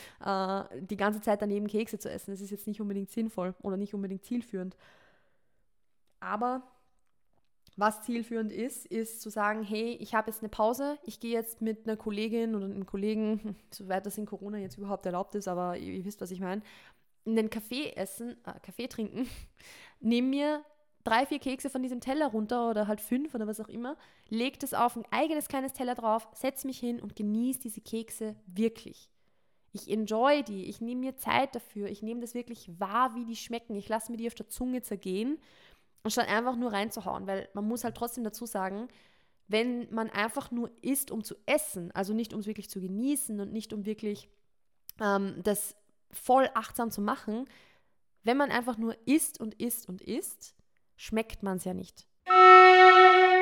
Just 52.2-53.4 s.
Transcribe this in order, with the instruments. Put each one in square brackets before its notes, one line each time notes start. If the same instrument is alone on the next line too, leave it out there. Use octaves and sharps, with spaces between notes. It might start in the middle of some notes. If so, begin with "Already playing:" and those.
[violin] F#4 [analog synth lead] E6